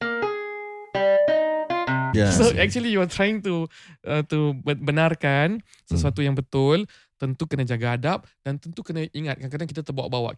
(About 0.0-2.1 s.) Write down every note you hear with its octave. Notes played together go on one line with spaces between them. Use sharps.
A#3
G#4
G3
D#4
F4
C3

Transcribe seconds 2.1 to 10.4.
Yeah. So actually you are trying to uh, to ben- benarkan sesuatu yang betul, tentu kena jaga adab dan tentu kena ingat kadang-kadang kita terbawa-bawa.